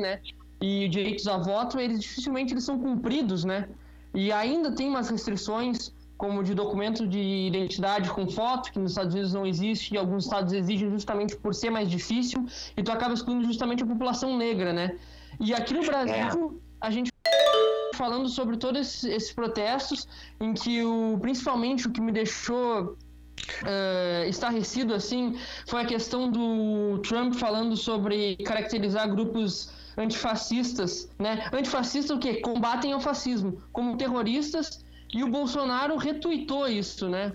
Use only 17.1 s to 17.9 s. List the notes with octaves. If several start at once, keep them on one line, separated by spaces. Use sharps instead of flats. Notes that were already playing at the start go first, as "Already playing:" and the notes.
E5
C#5
D5
D6
A4